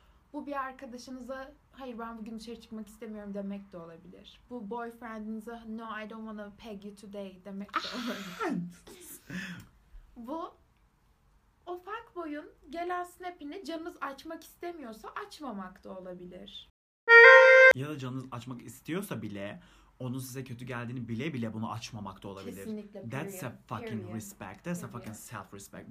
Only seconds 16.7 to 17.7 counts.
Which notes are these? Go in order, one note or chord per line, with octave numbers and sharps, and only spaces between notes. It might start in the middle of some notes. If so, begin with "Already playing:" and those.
A#4
C5